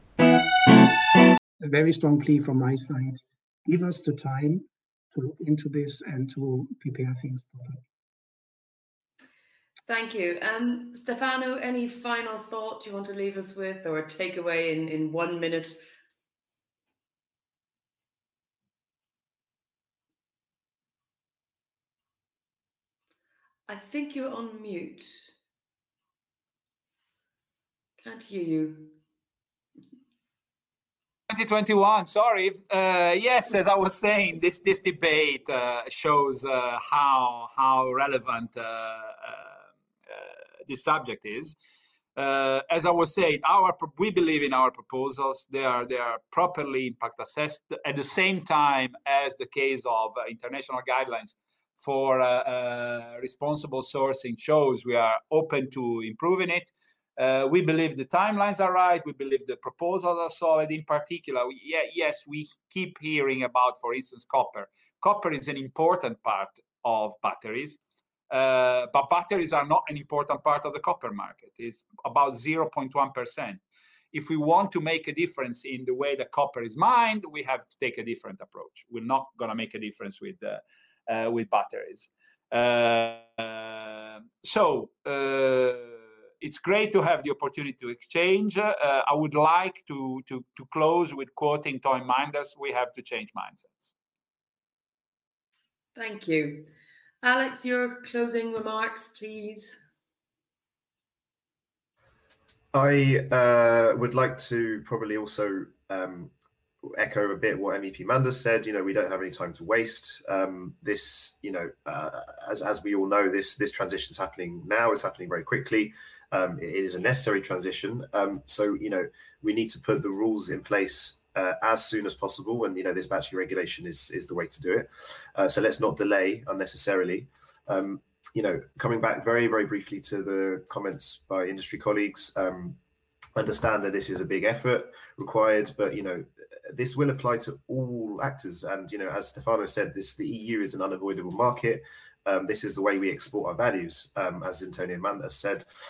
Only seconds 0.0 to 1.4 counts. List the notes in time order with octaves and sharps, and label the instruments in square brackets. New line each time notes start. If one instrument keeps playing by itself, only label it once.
[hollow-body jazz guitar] E3 B3 E4 [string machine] F#5
[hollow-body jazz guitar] C3 F#3 A3 E4 [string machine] A5
[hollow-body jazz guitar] F#3 B3 E4